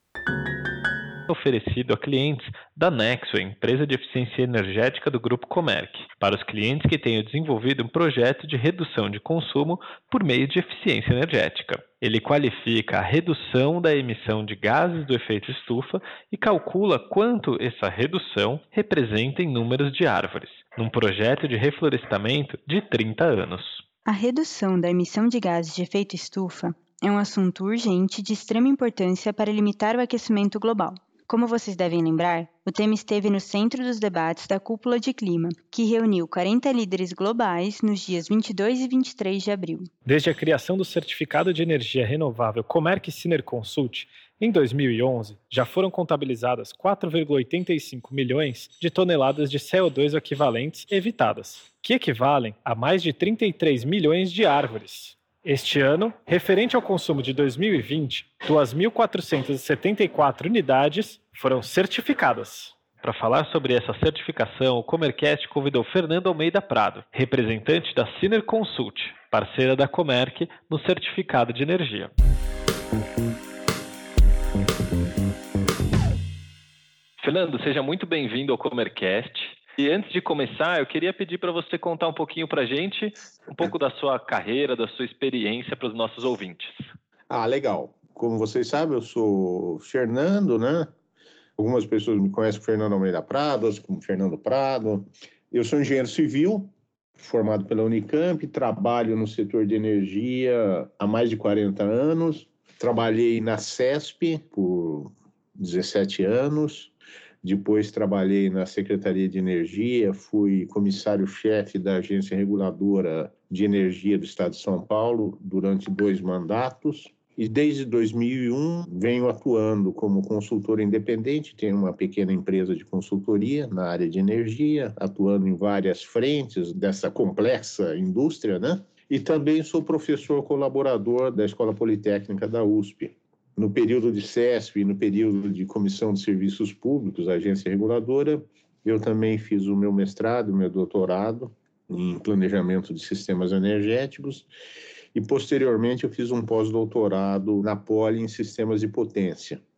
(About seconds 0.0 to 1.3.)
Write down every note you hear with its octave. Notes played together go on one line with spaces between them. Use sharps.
A6
D2 C#3 F#3 B3 F#6 G#6
G#6 A#6
G6 A6
F#6 G#6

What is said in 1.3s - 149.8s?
oferecido a clientes da Nexo, empresa de eficiência energética do grupo Comerc, para os clientes que tenham desenvolvido um projeto de redução de consumo por meio de eficiência energética. Ele qualifica a redução da emissão de gases do efeito estufa e calcula quanto essa redução representa em números de árvores, num projeto de reflorestamento de 30 anos. A redução da emissão de gases de efeito estufa é um assunto urgente de extrema importância para limitar o aquecimento global. Como vocês devem lembrar, o tema esteve no centro dos debates da Cúpula de Clima, que reuniu 40 líderes globais nos dias 22 e 23 de abril. Desde a criação do Certificado de Energia Renovável Comerc Siner Consult, em 2011, já foram contabilizadas 4,85 milhões de toneladas de CO2 equivalentes evitadas, que equivalem a mais de 33 milhões de árvores. Este ano, referente ao consumo de 2020, 2.474 unidades foram certificadas. Para falar sobre essa certificação, o Comercast convidou Fernando Almeida Prado, representante da Ciner Consult, parceira da Comerc no certificado de energia. Fernando, seja muito bem-vindo ao Comercast. E antes de começar, eu queria pedir para você contar um pouquinho para a gente, um pouco da sua carreira, da sua experiência para os nossos ouvintes. Ah, legal. Como vocês sabem, eu sou Fernando, né? Algumas pessoas me conhecem como Fernando Almeida Prado, outras como Fernando Prado. Eu sou engenheiro civil, formado pela Unicamp, trabalho no setor de energia há mais de 40 anos. Trabalhei na CESP por 17 anos, depois trabalhei na Secretaria de Energia, fui comissário-chefe da Agência Reguladora de Energia do Estado de São Paulo durante dois mandatos. E desde 2001 venho atuando como consultor independente, tenho uma pequena empresa de consultoria na área de energia, atuando em várias frentes dessa complexa indústria, né? E também sou professor colaborador da Escola Politécnica da USP no período de CESP e no período de Comissão de Serviços Públicos, agência reguladora, eu também fiz o meu mestrado, meu doutorado em planejamento de sistemas energéticos e posteriormente eu fiz um pós-doutorado na Poli em sistemas de potência.